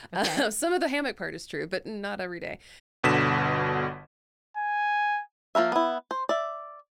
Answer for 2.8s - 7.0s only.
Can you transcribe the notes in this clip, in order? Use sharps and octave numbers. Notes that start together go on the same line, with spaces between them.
G1 B2 D3 B6 E7
G#5
F3 A#3 A#4 E5
B3 E4
C5
D5 E5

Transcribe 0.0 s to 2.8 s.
Okay. Uh, some of the hammock part is true, but not every day.